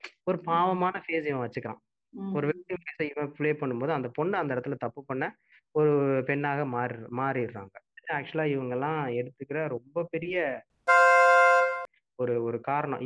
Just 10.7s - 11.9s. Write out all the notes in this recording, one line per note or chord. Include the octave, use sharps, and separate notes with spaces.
C5 F5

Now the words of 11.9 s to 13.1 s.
ஒரு ஒரு காரணம்.